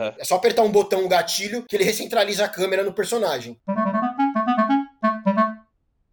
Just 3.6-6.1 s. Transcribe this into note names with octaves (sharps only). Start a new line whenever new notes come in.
G3
A3
G3
A3
B3
C#4
A3
B3
A3
C#4
A3
G3
A3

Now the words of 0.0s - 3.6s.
Aham. É só apertar um botão, um gatilho, que ele recentraliza a câmera no personagem.